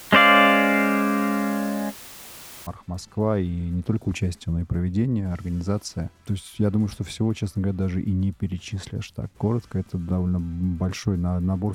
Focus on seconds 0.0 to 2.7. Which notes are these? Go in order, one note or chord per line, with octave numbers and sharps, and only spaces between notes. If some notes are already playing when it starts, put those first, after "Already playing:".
G#3 C#4 C5 D5 F5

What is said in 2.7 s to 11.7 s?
Арх Москва, и не только участие, но и проведение, организация. То есть я думаю, что всего, честно говоря, даже и не перечислишь так коротко. Это довольно большой набор